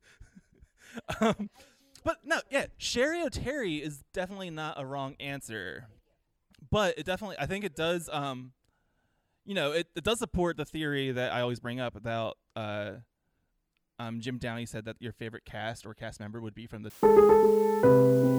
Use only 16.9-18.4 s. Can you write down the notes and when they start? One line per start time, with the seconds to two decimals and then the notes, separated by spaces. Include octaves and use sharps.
17.03 G#3 A4
17.16 G#4
17.29 A4
17.43 G#3
17.83 C3 B4
18.23 C4